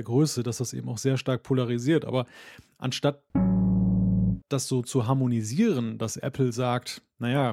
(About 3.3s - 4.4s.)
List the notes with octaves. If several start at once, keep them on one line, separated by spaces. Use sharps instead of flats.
A1 F#3 C#4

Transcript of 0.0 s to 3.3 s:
Größe, dass das eben auch sehr stark polarisiert. Aber anstatt